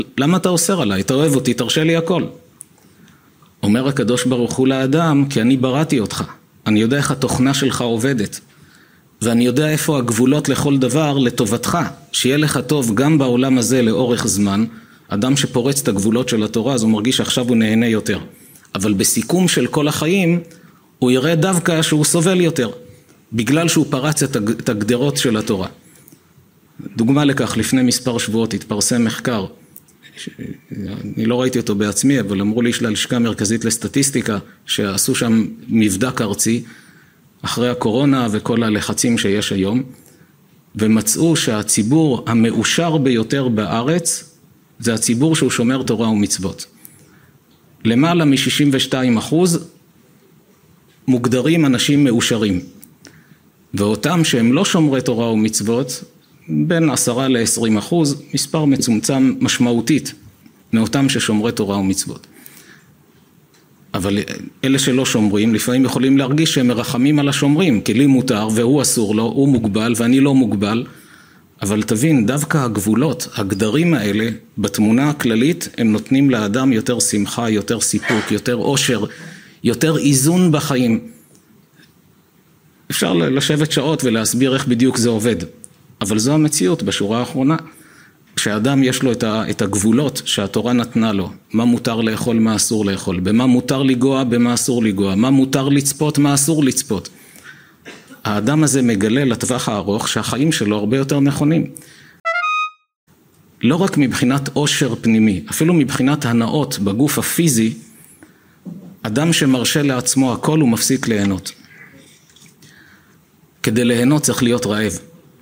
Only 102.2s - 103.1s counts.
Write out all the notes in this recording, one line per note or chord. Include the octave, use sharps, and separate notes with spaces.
E5
F5
D#6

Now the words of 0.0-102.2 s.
למה אתה אוסר עליי? אתה אוהב אותי, תרשה לי הכל. אומר הקדוש ברוך הוא לאדם, כי אני בראתי אותך. אני יודע איך התוכנה שלך עובדת. ואני יודע איפה הגבולות לכל דבר לטובתך. שיהיה לך טוב גם בעולם הזה לאורך זמן. אדם שפורץ את הגבולות של התורה, אז הוא מרגיש שעכשיו הוא נהנה יותר. אבל בסיכום של כל החיים, הוא יראה דווקא שהוא סובל יותר. בגלל שהוא פרץ את הגדרות של התורה. דוגמה לכך, לפני מספר שבועות התפרסם מחקר אני לא ראיתי אותו בעצמי, אבל אמרו לי ללשכה המרכזית לסטטיסטיקה שעשו שם מבדק ארצי אחרי הקורונה וכל הלחצים שיש היום ומצאו שהציבור המאושר ביותר בארץ זה הציבור שהוא שומר תורה ומצוות. למעלה מ-62 אחוז מוגדרים אנשים מאושרים ואותם שהם לא שומרי תורה ומצוות בין עשרה לעשרים אחוז, מספר מצומצם משמעותית מאותם ששומרי תורה ומצוות. אבל אלה שלא שומרים לפעמים יכולים להרגיש שהם מרחמים על השומרים, כי לי מותר והוא אסור לו, הוא מוגבל ואני לא מוגבל, אבל תבין, דווקא הגבולות, הגדרים האלה, בתמונה הכללית, הם נותנים לאדם יותר שמחה, יותר סיפוק, יותר עושר, יותר איזון בחיים. אפשר לשבת שעות ולהסביר איך בדיוק זה עובד. אבל זו המציאות בשורה האחרונה. כשאדם יש לו את הגבולות שהתורה נתנה לו, מה מותר לאכול, מה אסור לאכול, במה מותר לגוע, במה אסור לגוע, מה מותר לצפות, מה אסור לצפות. האדם הזה מגלה לטווח הארוך שהחיים שלו הרבה יותר נכונים.